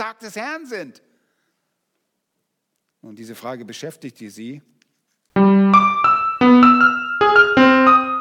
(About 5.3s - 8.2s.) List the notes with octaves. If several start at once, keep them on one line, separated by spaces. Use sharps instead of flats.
G3
D6
E6
B3
E6
F6
G#4
F6
C4
D#6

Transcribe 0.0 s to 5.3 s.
Tag des Herrn sind? Und diese Frage beschäftigte sie.